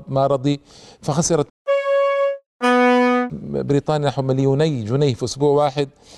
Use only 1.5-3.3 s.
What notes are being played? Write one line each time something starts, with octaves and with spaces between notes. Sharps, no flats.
C#5
B3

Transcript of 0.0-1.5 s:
ما رضي. فخسرت